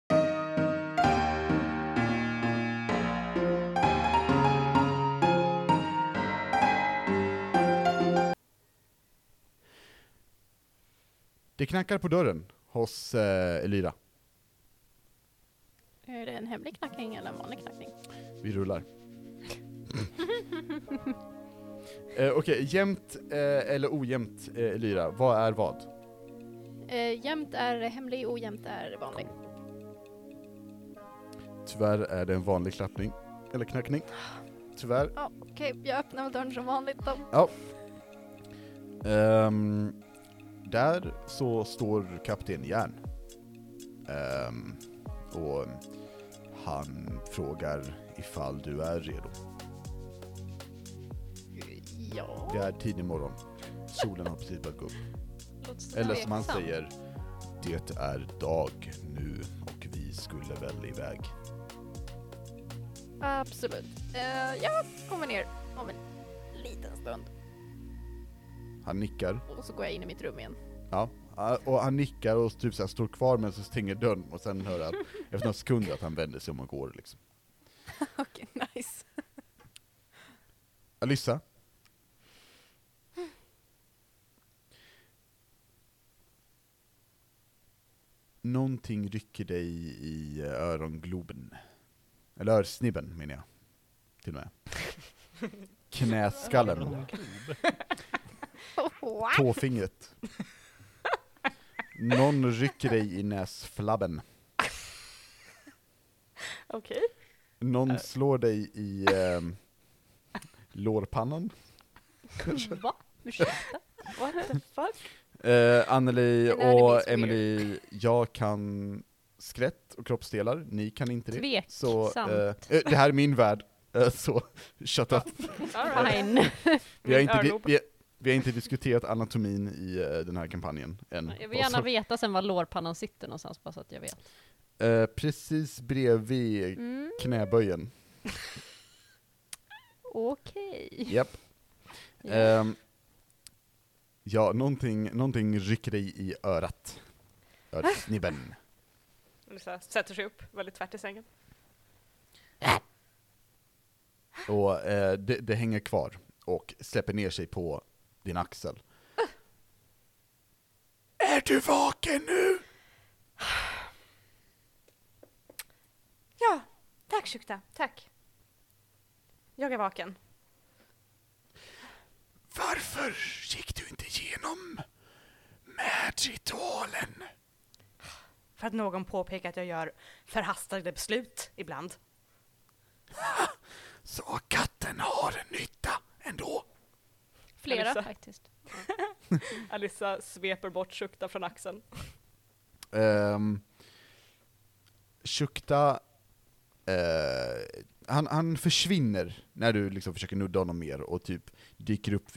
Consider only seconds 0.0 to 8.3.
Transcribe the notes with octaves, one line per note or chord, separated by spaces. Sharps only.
D#3 D#5
D#3
F5
D#2 G5
D#3
A#2
A#2
A#1
F3
G5
D#2 G#5
G#5
A#5
C#3
G#5
C#3 A#5
F3 G#5
D#3 A#5
G1
G5
G1 G#5
G2
F3 G5
F5
F3
G5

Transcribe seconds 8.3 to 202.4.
Det knackar på dörren hos eh, Elira. Är det en hemlig knackning eller en vanlig knackning? Vi rullar. eh, Okej, jämnt eh, eller ojämnt eh, Elira, vad är vad? Eh, jämnt är hemlig, ojämnt är vanlig. Tyvärr är det en vanlig klappning, eller knackning. Tyvärr. Ja, Okej, jag öppnar dörren som vanligt då. Ehm, där så står kapten Järn. Ehm, och han frågar ifall du är redo. Ja. Det är tidig morgon. Solen har precis börjat gå upp. Eller som han säger, det är dag nu och vi skulle väl iväg. Absolut. Uh, jag kommer ner om en liten stund Han nickar, och så går jag in i mitt rum igen. ja, och han nickar och typ så här står kvar men så stänger dörren och sen hör jag efter några sekunder att han vänder sig om och går liksom. Okej, nice. Alyssa? Någonting rycker dig i örongloben. Eller örsnibben menar jag. Till och med. Knäskallen. What? Tåfingret. Någon rycker dig i näsflabben. Okej. Någon slår dig i eh, lårpannan. Va? Ursäkta? What the fuck? Eh, Anneli och. Emily, jag kan skelett och kroppsdelar, ni kan inte det. Så Tveksamt. eh, eh, det här är min värld, eh, så shut up. Fine. Vi har, inte, vi, vi har inte diskuterat anatomin i eh, den här kampanjen än. Jag vill gärna Så, veta sen var lårpannan sitter någonstans bara så att jag vet. eh, precis bredvid Mm, knäböjen. Okej. Japp. Ja. Ehm, ja, någonting, någonting rycker dig i örat. Örsnibben. Sätter sig upp väldigt tvärt i sängen. Och eh, det, det hänger kvar och släpper ner sig på din axel. Är du vaken nu? Ja, tack Shukta, tack. Jag är vaken. Varför gick du inte igenom med ritualen? För att någon påpekar att jag gör förhastade beslut ibland. Så katten har en nytta ändå. Flera Alissa. faktiskt. Alissa sveper bort Shukta från axeln. Um, Shukta, eh, han, han försvinner när du liksom försöker nudda honom mer och typ dyker upp